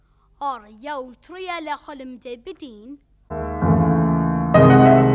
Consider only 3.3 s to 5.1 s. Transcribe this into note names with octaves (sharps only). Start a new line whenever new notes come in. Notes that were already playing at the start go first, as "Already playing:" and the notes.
Already playing: D#2 D#3 G#3 E5
D#2 C#3 E3 A3
C2 C3 D#3 G#3 D#5
F#5
E5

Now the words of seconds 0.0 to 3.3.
أر يو تريالا خلم دي بدين